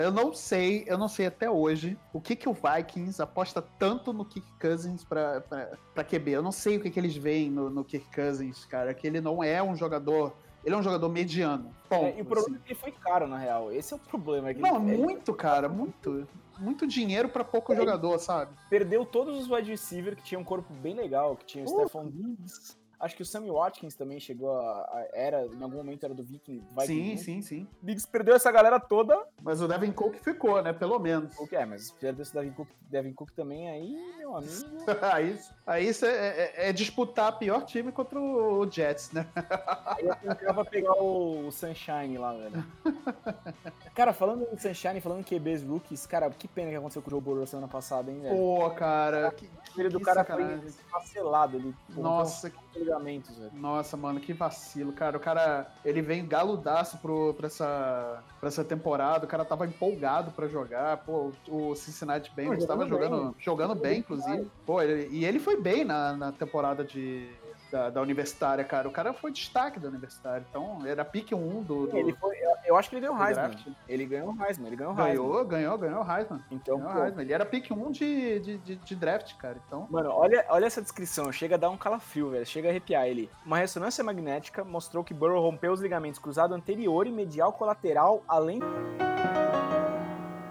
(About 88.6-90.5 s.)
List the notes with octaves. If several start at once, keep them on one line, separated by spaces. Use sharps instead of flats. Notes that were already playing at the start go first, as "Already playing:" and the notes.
Already playing: A#2 F3 C4 D#4 D#5
A#2
D#3 F#4 F#5
F#4 F#5
F#3
D#4 D#5
D#3
C#4 C#5
F2 D#4 D#5
F2
F2